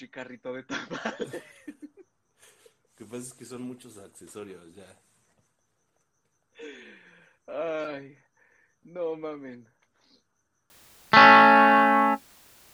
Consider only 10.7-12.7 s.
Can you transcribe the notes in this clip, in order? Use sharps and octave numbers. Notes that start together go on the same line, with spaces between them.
A3 C#4